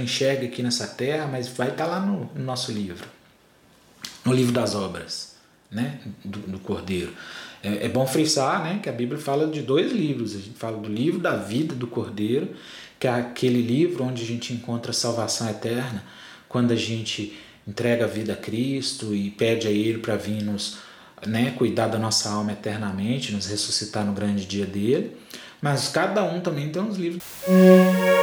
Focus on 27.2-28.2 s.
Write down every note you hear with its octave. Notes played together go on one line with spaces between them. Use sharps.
F#3 C#5
A#4 C#5